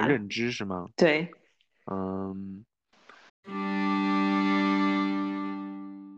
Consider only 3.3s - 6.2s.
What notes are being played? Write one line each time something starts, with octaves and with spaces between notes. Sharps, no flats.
G3 D4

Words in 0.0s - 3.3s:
新的认知是吗？对，嗯，